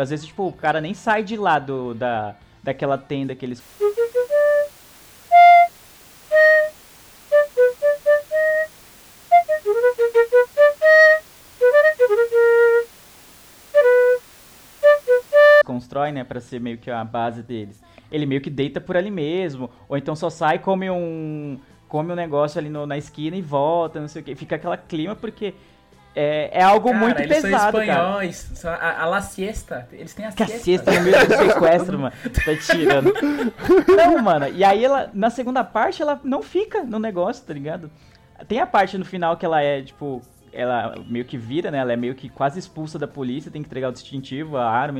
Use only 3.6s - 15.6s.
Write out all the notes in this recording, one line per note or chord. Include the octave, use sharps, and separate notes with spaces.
G#4
A#4
B4
D5
F5
D#5
D5
B4
D5
D5
D#5
F5
D#5
G#4
A#4
B4
A#4
A#4
B4
D5
D#5
B4
D5
D#5
B4
G#4
A#4
A#4
D5
B4
D5
B4
D5